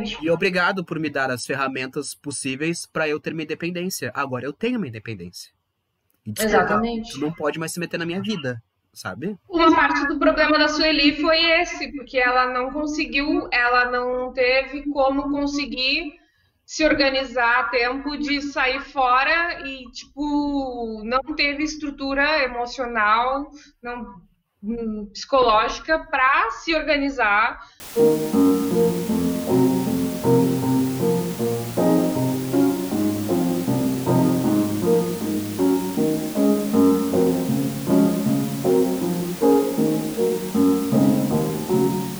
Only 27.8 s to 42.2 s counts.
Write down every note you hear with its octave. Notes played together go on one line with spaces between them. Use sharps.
D#3 A#3
F#2
F3 A#3
F2
C3 F#3 C4
F2
C3 F3 A#3
C3
F3 A#3
A#2
F3 C4 D#4 G#4
C3
F#3 C#4 F4
G#2
F3 C4 F4
C2
C3 F3 C4 D#4
G#2
F3 A#3
G#2
F#3 C#4
D#3
G#3 C#4 G#4
F#2
F3 C4 F#4 A#4
C#3
F3 G#3 C#4 F#4
C#3
F#3 C4 F#4 A#4
F3
A#3 C#4 G#4 C5
D#3
F#3 A#3
F#2
C#3 G#3 C4 D#4
D#2
C#3 F#3